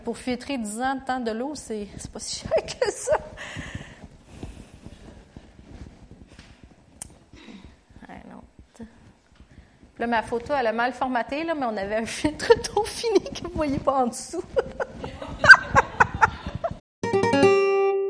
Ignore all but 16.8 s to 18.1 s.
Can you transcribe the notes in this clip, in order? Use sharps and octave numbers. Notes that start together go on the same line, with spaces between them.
A#4
G4
A#4
C#4
G4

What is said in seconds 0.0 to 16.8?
pour filtrer 10 ans de temps de l'eau, c'est, pas si cher que ça. Là, ma photo, elle a mal formaté, là, mais on avait un filtre d'eau fini que vous ne voyez pas en dessous.